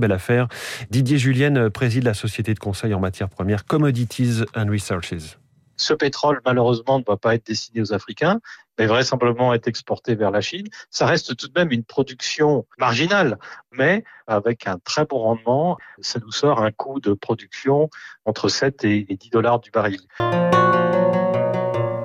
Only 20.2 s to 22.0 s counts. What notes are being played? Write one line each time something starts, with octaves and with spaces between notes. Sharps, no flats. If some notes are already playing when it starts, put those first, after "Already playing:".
Already playing: A#2 D#4 F4
F3
A#2 F#4
F3
F#3
F#3
B2
F#3
A#2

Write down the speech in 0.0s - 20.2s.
belle affaire. Didier Julienne préside la société de conseil en matière première Commodities and Researches ce pétrole, malheureusement, ne va pas être destiné aux Africains, mais vraisemblablement être exporté vers la Chine. Ça reste tout de même une production marginale, mais avec un très bon rendement, ça nous sort un coût de production entre 7 et 10 dollars du baril.